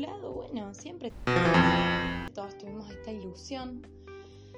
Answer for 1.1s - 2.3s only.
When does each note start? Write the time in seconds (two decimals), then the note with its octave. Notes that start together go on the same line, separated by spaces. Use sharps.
1.27 B2
1.36 F3
1.45 E3
1.54 F2